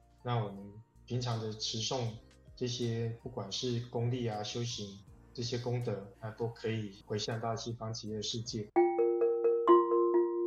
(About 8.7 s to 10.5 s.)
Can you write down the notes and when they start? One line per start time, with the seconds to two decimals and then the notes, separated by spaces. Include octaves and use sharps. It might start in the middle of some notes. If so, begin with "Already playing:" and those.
8.76 F4 G5
8.99 A#4
9.21 A#4
9.44 A#4
9.68 F4 C6
9.91 A#4
10.14 F4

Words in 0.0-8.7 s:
那我们平常的持诵这些，不管是功力啊、修行这些功德，那都可以回向到西方极乐世界。